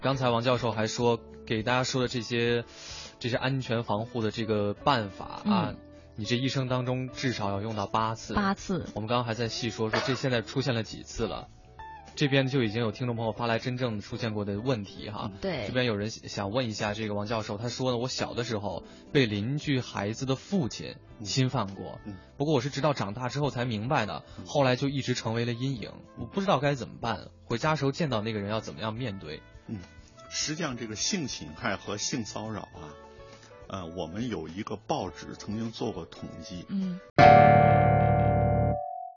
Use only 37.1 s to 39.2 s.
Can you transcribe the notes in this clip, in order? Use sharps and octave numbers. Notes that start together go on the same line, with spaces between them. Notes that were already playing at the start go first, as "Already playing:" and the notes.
D1 G2 A#2 D5 F5 F#5